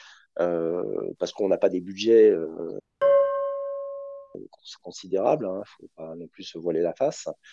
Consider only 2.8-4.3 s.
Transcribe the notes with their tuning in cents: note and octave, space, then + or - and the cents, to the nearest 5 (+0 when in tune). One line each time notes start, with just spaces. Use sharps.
C#5 +15 C6 +45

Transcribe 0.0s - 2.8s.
euh, parce qu'on n'a pas des budgets